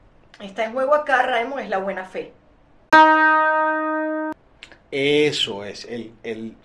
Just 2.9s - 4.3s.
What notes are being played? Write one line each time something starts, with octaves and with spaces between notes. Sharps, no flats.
D#4